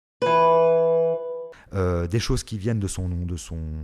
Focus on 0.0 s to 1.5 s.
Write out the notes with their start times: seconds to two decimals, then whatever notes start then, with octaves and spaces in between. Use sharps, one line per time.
0.22 E3 B4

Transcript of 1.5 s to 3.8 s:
des choses qui viennent de, son, de, son,